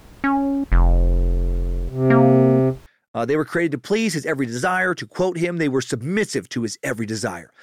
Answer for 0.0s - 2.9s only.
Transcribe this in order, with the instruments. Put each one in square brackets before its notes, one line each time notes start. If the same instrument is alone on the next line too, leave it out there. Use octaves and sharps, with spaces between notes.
[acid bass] C#4
F1
[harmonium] C3
[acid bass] A#3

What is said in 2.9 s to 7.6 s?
Uh, they were created to please his every desire. To quote him, they were submissive to his every desire.